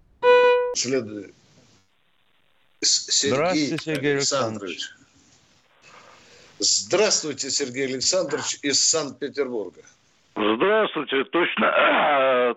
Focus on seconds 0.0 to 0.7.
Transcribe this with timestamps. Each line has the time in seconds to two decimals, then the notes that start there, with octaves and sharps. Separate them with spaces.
0.24 B4